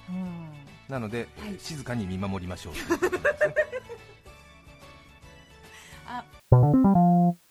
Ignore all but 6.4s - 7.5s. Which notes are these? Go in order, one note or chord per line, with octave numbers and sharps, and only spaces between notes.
B2
D3
C4
G3
F3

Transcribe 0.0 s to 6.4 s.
うん、なので、はい。静かに見守りましょうあ